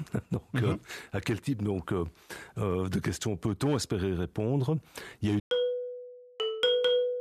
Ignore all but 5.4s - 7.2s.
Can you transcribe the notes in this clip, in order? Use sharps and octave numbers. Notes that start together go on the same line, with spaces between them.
B4
A4
B4
B4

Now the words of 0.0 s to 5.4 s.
donc, mhm. euh, à quel type donc euh, euh, de questions peut-on espérer répondre? Il y a eu